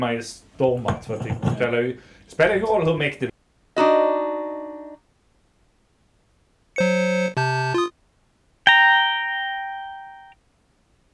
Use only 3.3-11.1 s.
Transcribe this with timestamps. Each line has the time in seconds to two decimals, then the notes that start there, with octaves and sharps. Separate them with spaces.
3.76 D4 D#4 F#4 D#5
6.76 F#3 C5 C#7
7.37 C3 A5 G6
7.74 F4 D#6
8.67 G5 A#5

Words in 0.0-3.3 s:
man ju stormat för att det spelar ju ingen roll hur mäktig